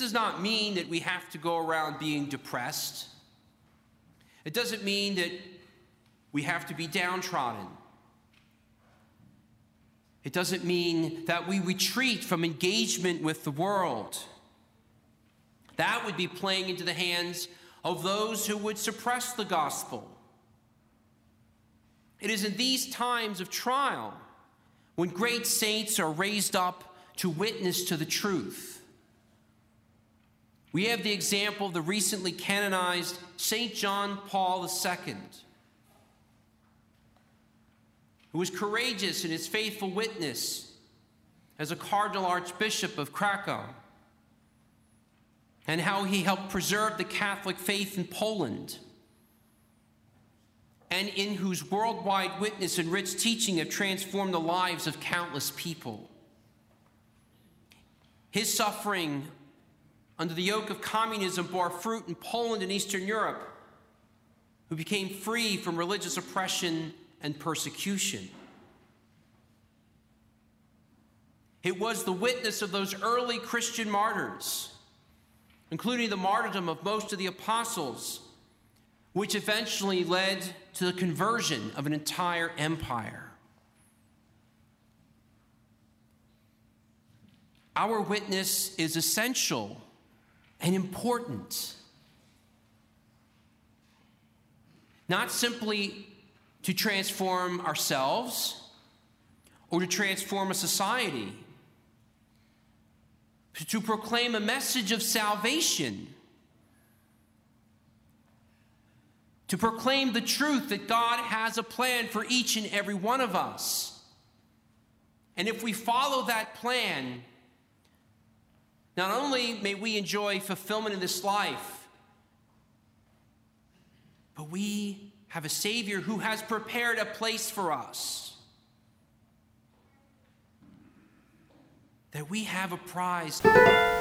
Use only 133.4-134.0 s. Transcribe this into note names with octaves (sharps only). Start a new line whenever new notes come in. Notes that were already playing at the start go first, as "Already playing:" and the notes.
A4
B4
F5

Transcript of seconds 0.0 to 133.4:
does not mean that we have to go around being depressed. It doesn't mean that we have to be downtrodden. It doesn't mean that we retreat from engagement with the world. That would be playing into the hands of those who would suppress the gospel. It is in these times of trial when great saints are raised up to witness to the truth. We have the example of the recently canonized St. John Paul II, who was courageous in his faithful witness as a Cardinal Archbishop of Krakow, and how he helped preserve the Catholic faith in Poland and in whose worldwide witness and rich teaching have transformed the lives of countless people. His suffering under the yoke of communism bore fruit in Poland and Eastern Europe, who became free from religious oppression and persecution. It was the witness of those early Christian martyrs, including the martyrdom of most of the apostles which eventually led to the conversion of an entire empire. Our witness is essential and important. Not simply to transform ourselves or to transform a society, to proclaim a message of salvation to proclaim the truth that God has a plan for each and every one of us. And if we follow that plan, not only may we enjoy fulfillment in this life, but we have a Savior who has prepared a place for us. That we have a prize